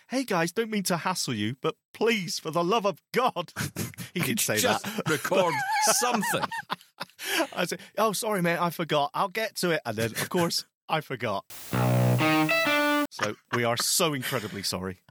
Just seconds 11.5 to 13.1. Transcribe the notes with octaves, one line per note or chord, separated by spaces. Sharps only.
B1
D#3 D#4
E5
D4